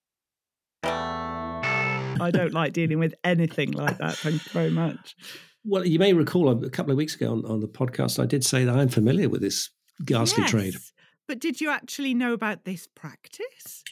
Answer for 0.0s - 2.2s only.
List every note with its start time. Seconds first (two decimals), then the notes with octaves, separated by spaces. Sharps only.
0.83 E2 E3 G3 A3
1.63 C2 A4